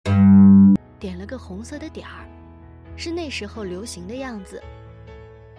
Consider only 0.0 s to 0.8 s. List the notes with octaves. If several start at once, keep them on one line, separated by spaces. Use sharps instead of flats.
G2